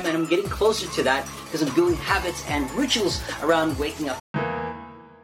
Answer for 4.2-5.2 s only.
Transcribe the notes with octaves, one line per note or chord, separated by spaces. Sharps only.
E2 E3 A#3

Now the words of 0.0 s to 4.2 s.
and I'm getting closer to that because I'm building habits and rituals around waking up